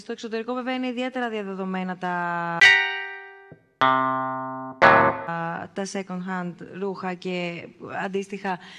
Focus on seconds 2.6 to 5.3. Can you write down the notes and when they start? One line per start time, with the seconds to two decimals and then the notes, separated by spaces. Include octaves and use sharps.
2.61 G4 F#5 A#5
3.81 C3
4.82 D#2 A2 C3 F#3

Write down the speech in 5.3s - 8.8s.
τα second hand ρούχα και αντίστοιχα